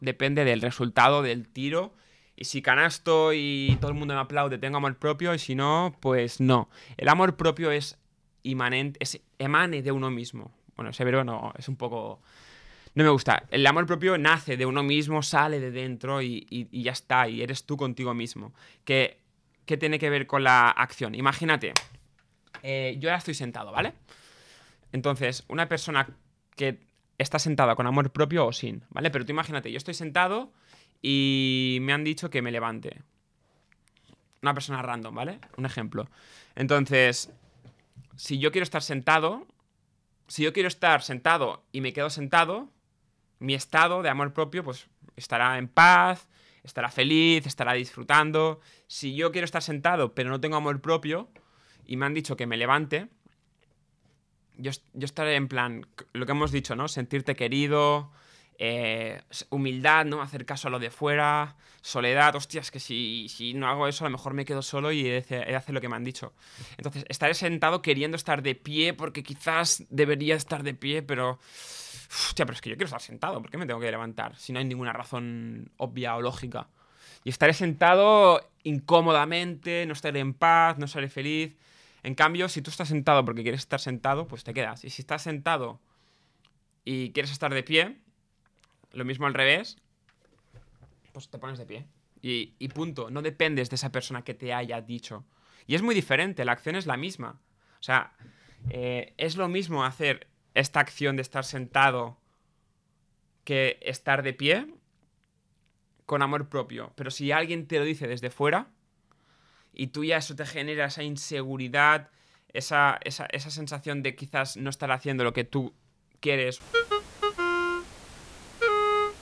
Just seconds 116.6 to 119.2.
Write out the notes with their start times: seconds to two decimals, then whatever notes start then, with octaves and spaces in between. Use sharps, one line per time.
116.74 A#4
116.91 G#4
117.22 G#4
117.38 F4
118.62 A#4
118.67 G#4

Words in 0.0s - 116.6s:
depende del resultado del tiro. Y si canasto y todo el mundo me aplaude, tengo amor propio. Y si no, pues no. El amor propio es inmanente, es emane de uno mismo. Bueno, ese verbo no, es un poco... No me gusta. El amor propio nace de uno mismo, sale de dentro y, ya está, y eres tú contigo mismo. ¿Qué, tiene que ver con la acción? Imagínate, eh, yo ahora estoy sentado, ¿vale? Entonces, una persona que está sentada con amor propio o sin, ¿vale? Pero tú imagínate, yo estoy sentado y me han dicho que me levante. Una persona random, ¿vale? Un ejemplo. Entonces, si yo quiero estar sentado, si yo quiero estar sentado y me quedo sentado, mi estado de amor propio pues estará en paz, estará feliz, estará disfrutando. Si yo quiero estar sentado pero no tengo amor propio y me han dicho que me levante, yo, yo estaré en plan, lo que hemos dicho, ¿no? Sentirte querido, eh, humildad, ¿no? Hacer caso a lo de fuera, soledad, hostias, que si, si no hago eso a lo mejor me quedo solo y he de, hacer lo que me han dicho. Entonces, estaré sentado queriendo estar de pie porque quizás debería estar de pie, pero... Hostia, pero es que yo quiero estar sentado, ¿por qué me tengo que levantar? Si no hay ninguna razón obvia o lógica. Y estaré sentado incómodamente, no estaré en paz, no estaré feliz. En cambio, si tú estás sentado porque quieres estar sentado, pues te quedas. Y si estás sentado y quieres estar de pie, lo mismo al revés, pues te pones de pie. Y, punto. No dependes de esa persona que te haya dicho. Y es muy diferente, la acción es la misma. O sea, eh, es lo mismo hacer esta acción de estar sentado que estar de pie con amor propio. Pero si alguien te lo dice desde fuera y tú ya eso te genera esa inseguridad, esa, esa, esa sensación de quizás no estar haciendo lo que tú quieres